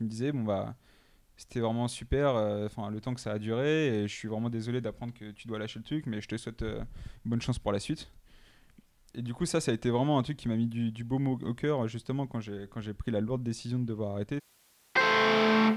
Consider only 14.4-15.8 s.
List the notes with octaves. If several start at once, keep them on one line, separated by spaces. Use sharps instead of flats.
A3 C5